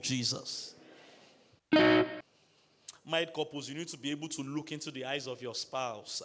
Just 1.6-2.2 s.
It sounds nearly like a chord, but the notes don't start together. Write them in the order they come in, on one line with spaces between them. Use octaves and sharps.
D#4 D#5 F#4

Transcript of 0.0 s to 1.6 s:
Jesus